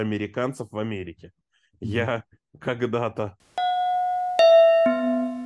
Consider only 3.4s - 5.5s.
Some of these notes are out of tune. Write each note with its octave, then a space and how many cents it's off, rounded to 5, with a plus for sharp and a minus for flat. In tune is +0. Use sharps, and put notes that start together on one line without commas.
F#5 -35
E5 +10
B3 +20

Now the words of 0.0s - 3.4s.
американцев в Америке. Mm. Я когда-то